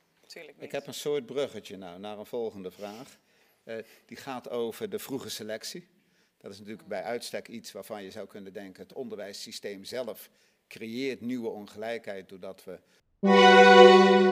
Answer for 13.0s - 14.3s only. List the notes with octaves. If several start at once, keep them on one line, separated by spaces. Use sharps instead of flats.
G3 F#4 B4 F#5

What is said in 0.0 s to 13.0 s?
natuurlijk niet. Ik heb een soort bruggetje nou naar een volgende vraag. Eh, die gaat over de vroege selectie. Dat is natuurlijk bij uitstek iets waarvan je zou kunnen denken: het onderwijssysteem zelf creëert nieuwe ongelijkheid doordat we